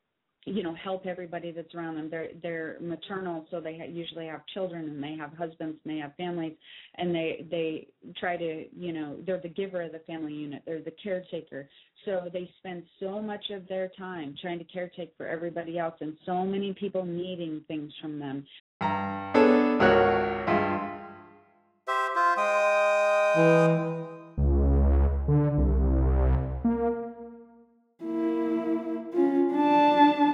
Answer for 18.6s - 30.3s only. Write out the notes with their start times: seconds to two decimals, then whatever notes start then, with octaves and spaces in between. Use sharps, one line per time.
18.81 G2 A#5
19.34 B3 D4 G#4 A4 C#5
19.80 G#1 C#2 F#4 A#4 C#5 F#6
20.47 G2 G#3 F4 E5
21.88 G4 C5 E5
22.16 F4 C5
22.37 G#3 G5 D#6
23.37 E3
24.38 C#2
25.28 D3
25.58 C2
26.64 A#3
28.04 A#3 E4
29.13 C#4 F4
29.52 D4 A5